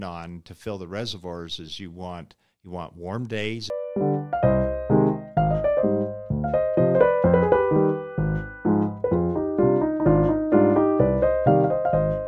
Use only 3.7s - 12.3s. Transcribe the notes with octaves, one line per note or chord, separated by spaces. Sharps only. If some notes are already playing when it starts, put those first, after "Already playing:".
Already playing: B4 D5
D3 G3
F5
C2 C5 D#5
C3 D#3 G#3
G#1 F5
D#5
D5
C5 D#5
G#2 G3
D2
F5
C5 D#5
C3 F3 C5 D#5
C5
B4 D5
F2 C5
B4
G#4
G4 B4
D#3 G3
G#1
G#2 F3 G#3
B4
F2 F4 G#4
D#4 G4
C3 G3 D4 F4
D#4
D#4
G#1 D4 F4
D#4
G#2 G3 D4 F4
D#4 G4
C2 B4 D5
C5 D#5
C3 D#3 G3 D5 F5
F5
C5 D#5
F5
G#1 C5 D#5